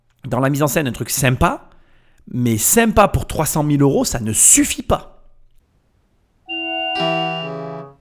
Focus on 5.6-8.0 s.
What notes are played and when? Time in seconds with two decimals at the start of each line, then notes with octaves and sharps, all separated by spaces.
6.49 E4 F#5 F7
6.96 E3 G4
7.42 C#3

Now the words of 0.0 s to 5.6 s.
dans la mise en scène un truc sympa, mais sympa pour 300 000 euros, ça ne suffit pas.